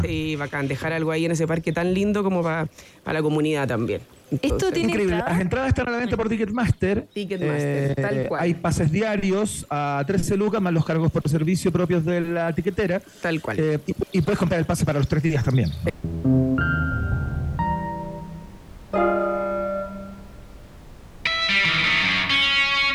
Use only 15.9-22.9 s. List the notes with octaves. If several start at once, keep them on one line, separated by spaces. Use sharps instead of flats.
E2
C3 C4
D#2 C#3 F6 G6
D1 G2
D#1 C#2
E3 G3 A#5
G3 F4 G#4 D#5
E5
G3
D#3 E3
A3 D#4
F#2
C#4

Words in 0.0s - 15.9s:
Sí, bacán, dejar algo ahí en ese parque tan lindo como para la comunidad también. Entonces, ¿Tiene Increíble. entrada? Las entradas están a la venta por Ticketmaster. Eh, Ticketmaster, tal cual. Hay pases diarios a 13 lucas más los cargos por servicio propios de la tiquetera. Tal cual. Eh, y, y puedes comprar el pase para los tres días también. ¿no?